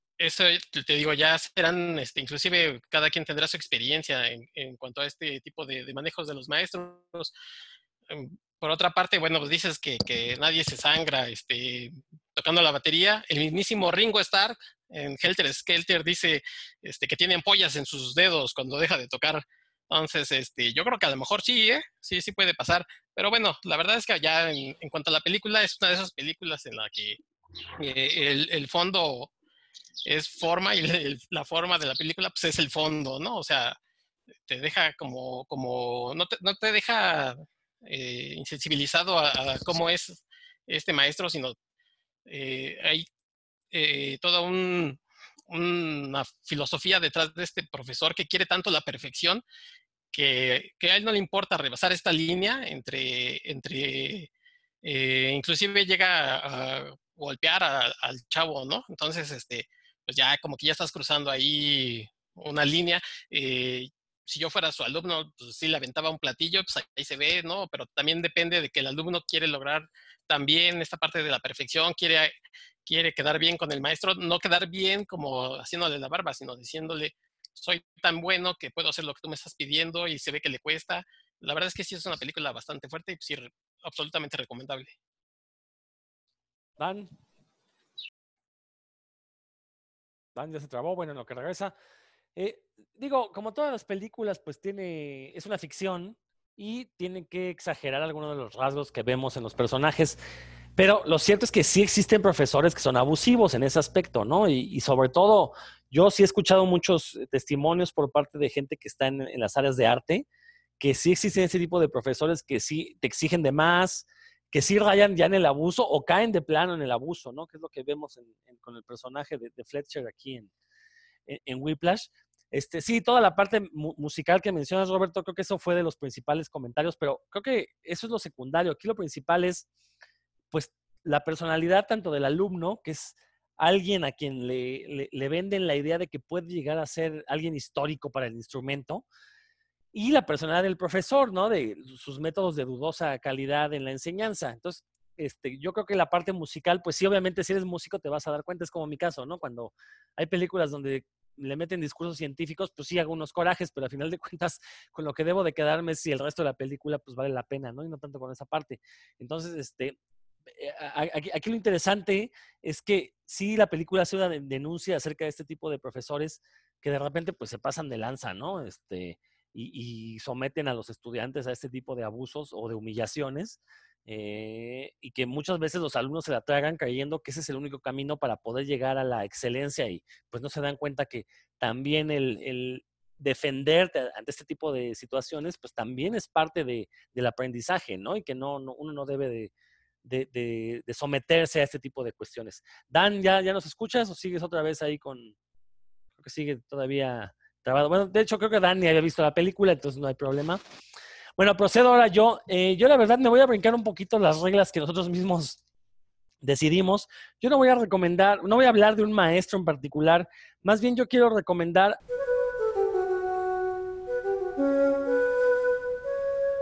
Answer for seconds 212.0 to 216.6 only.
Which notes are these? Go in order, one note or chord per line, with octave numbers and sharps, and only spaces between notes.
B4
C#5
B4
A4
G4
F#4
F#4
B4
G4
F#4
C#4
B4
C#5